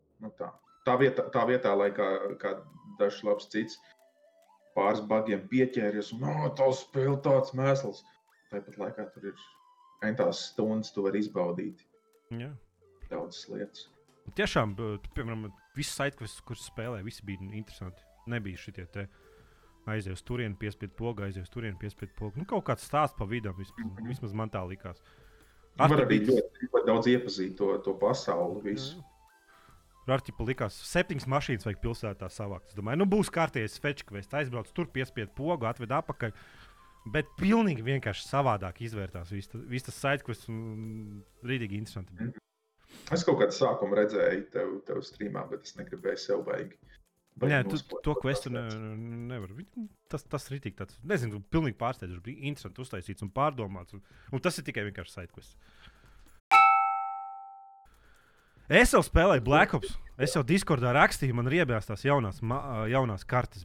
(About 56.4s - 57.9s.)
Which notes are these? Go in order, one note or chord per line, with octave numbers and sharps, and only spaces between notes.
G5 A5 E6 C#7 E7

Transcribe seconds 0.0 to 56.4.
Nu, tā. Tā, vietā, tā vietā, lai kā, kā dažs labs cits pāris bagiem pieķēries, un oh, tā spēle tāds mēsls. Tāpat laikā tur ir entās stundas, tu vari izbaudīt Jā. daudzas lietas. Tiešām, piemēram, visas saites, kuras spēlē, visi bija interesanti. Nebija šitie te aizies uz turieni, piespiedu pogu, aizies uz turieni, piespiedu pogu. Nu, kaut kāds stāsts pa vidu, vismaz, Mhm. vismaz man tā likās. Tur var arī ļoti, ļoti daudz iepazīt to, to pasauli. Visu. Ar ķipa likās, septiņas mašīnas vajag pilsētā savākt. Es domāju, nu būs kārtējis fečkvests, aizbrauc tur, piespiedu pogu, atved atpakaļ. Bet pilnīgi vienkārši savādāk izvērtās viss tas- sidequests un rītīgi interesanti. bija. Es kaut kādā sākumā redzēju tev, tev streamā, bet es negribēju sev baigi Nē, tu, to questu ne, nevar. Viņ- Tas, tas ir rītīgi tāds, nezinu, pilnīgi pārsteidzošs, bija interesanti uztaisīts un pārdomāts. Un, un tas ir tikai vienkārši sidequests.